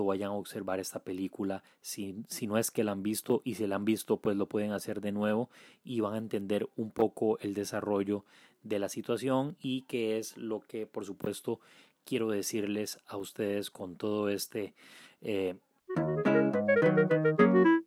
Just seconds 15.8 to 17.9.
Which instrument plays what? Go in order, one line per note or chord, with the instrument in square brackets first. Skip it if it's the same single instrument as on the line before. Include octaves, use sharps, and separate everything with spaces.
[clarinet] F#4
[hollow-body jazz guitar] D#2 [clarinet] E4
[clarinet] F#4
G#4
[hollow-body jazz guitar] C#3 G#3 C#4 E4
[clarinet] A#4
[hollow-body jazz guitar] G#2 [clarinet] B4
[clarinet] C#5
A#4
[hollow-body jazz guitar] D#3 [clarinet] B4
[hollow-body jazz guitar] F#3
[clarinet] A#4
[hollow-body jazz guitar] D#3 [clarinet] B4
[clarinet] A#4
[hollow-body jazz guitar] F#3 A#3 C#4 [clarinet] G#4
[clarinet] F#4
E4